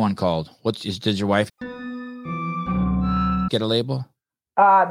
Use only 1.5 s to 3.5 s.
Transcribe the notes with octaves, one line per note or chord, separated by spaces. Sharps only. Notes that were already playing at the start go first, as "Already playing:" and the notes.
B3 D#6 A6
E3 F3 D6
C#2 B2 D3 F#3 C4
E6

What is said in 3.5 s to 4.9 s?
get a label? Uh,